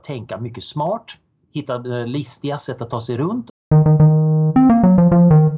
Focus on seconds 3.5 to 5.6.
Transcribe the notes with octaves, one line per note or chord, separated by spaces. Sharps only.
D#3
D#3
D#3
C4
A#3
F#3
F3
F3
D#3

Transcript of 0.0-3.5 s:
tänka mycket smart, hitta eh, listiga sätt att ta sig runt